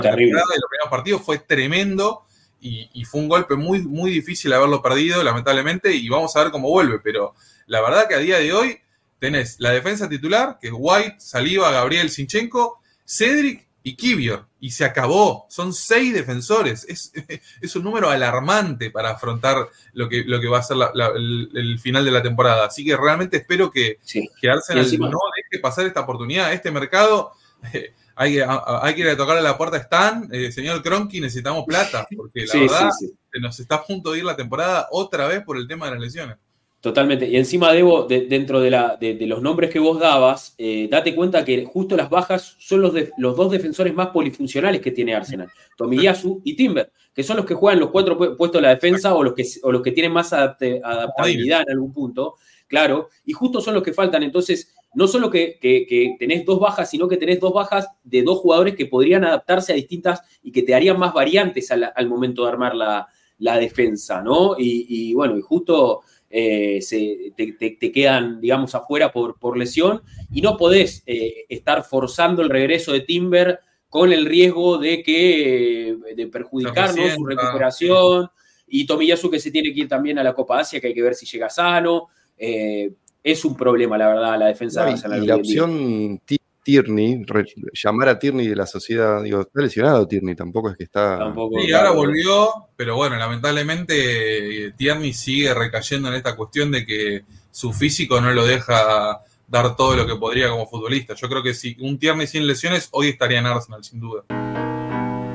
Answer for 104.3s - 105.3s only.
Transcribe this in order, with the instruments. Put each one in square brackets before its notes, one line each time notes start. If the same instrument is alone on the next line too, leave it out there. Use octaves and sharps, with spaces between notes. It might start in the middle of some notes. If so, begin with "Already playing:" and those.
Already playing: [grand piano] B2 G#3 D#4
B2 A#3 D#4
B2 G3 B3 D#4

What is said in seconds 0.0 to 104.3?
temporada de los primeros partidos fue tremendo y, fue un golpe muy, muy difícil haberlo perdido, lamentablemente, y vamos a ver cómo vuelve. Pero la verdad que a día de hoy tenés la defensa titular, que es White, Saliva, Gabriel, Sinchenko, Cedric y Kivior, y se acabó. Son seis defensores. Es, es, un número alarmante para afrontar lo que, lo que va a ser el, final de la temporada. Así que realmente espero que, que Arsenal no deje pasar esta oportunidad. Este mercado, eh, hay, hay, que ir a tocar a la puerta Stan. Eh, señor Cronky, necesitamos plata, porque la verdad nos está a punto de ir la temporada otra vez por el tema de las lesiones. Totalmente. Y encima, Debo, dentro de, la, de, los nombres que vos dabas, eh, date cuenta que justo las bajas son los, los dos defensores más polifuncionales que tiene Arsenal, Tomiyasu y Timber, que son los que juegan los cuatro puestos de la defensa o los que, o los que tienen más adaptabilidad en algún punto, claro, y justo son los que faltan. Entonces, no solo que, que, tenés dos bajas, sino que tenés dos bajas de dos jugadores que podrían adaptarse a distintas y que te harían más variantes al, al momento de armar la, la defensa, ¿no? Y, y bueno, y justo eh, se, te, quedan, digamos, afuera por, por lesión y no podés eh, estar forzando el regreso de Timber con el riesgo de que de perjudicar su recuperación. Y Tomiyasu que se tiene que ir también a la Copa Asia que hay que ver si llega sano. Eh, es un problema la verdad la defensa no, y, la opción Tierney, llamar a Tierney de la sociedad, digo, está lesionado Tierney, tampoco es que está... Tampoco, sí, ahora volvió, pero bueno, lamentablemente eh, Tierney sigue recayendo en esta cuestión de que su físico no lo deja dar todo lo que podría como futbolista. Yo creo que si un Tierney sin lesiones, hoy estaría en Arsenal, sin duda.